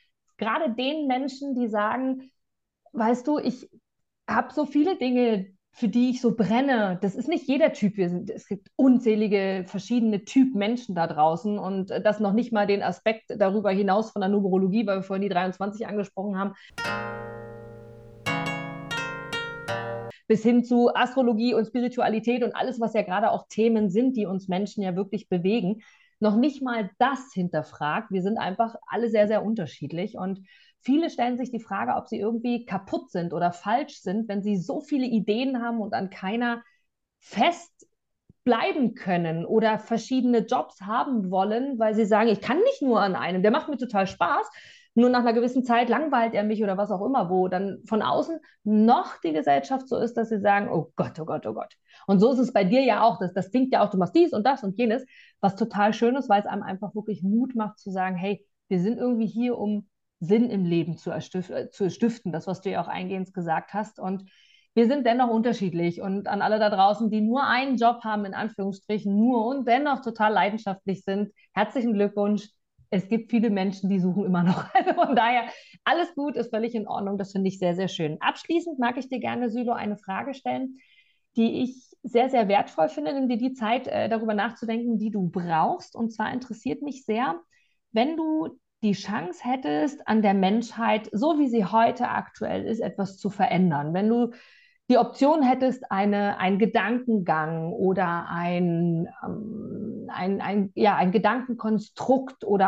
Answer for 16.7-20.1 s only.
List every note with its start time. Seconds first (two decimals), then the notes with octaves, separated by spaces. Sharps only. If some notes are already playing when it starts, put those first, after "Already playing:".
16.78 A#4
16.84 A#2 G#3 C5
18.26 C#3 E3 G#3 C#5
18.46 C#5
18.91 A#4
18.97 C5
19.33 A#4
19.68 A#2 G3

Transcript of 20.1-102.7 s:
bis hin zu Astrologie und Spiritualität und alles, was ja gerade auch Themen sind, die uns Menschen ja wirklich bewegen. Noch nicht mal das hinterfragt. Wir sind einfach alle sehr, sehr unterschiedlich und Viele stellen sich die Frage, ob sie irgendwie kaputt sind oder falsch sind, wenn sie so viele Ideen haben und an keiner fest bleiben können oder verschiedene Jobs haben wollen, weil sie sagen, ich kann nicht nur an einem, der macht mir total Spaß, nur nach einer gewissen Zeit langweilt er mich oder was auch immer, wo dann von außen noch die Gesellschaft so ist, dass sie sagen, oh Gott, oh Gott, oh Gott. Und so ist es bei dir ja auch, das, das klingt ja auch, du machst dies und das und jenes, was total schön ist, weil es einem einfach wirklich Mut macht zu sagen, hey, wir sind irgendwie hier, um Sinn im Leben zu, äh, zu stiften, das, was du ja auch eingehend gesagt hast. Und wir sind dennoch unterschiedlich und an alle da draußen, die nur einen Job haben, in Anführungsstrichen nur und dennoch total leidenschaftlich sind, herzlichen Glückwunsch. Es gibt viele Menschen, die suchen immer noch. Also von daher, alles gut, ist völlig in Ordnung. Das finde ich sehr, sehr schön. Abschließend mag ich dir gerne, Sylo, eine Frage stellen, die ich sehr, sehr wertvoll finde. Nimm dir die Zeit, äh, darüber nachzudenken, die du brauchst. Und zwar interessiert mich sehr, wenn du die Chance hättest, an der Menschheit, so wie sie heute aktuell ist, etwas zu verändern. Wenn du die Option hättest, eine, ein Gedankengang oder ein, ähm, ein, ein, ja, ein Gedankenkonstrukt oder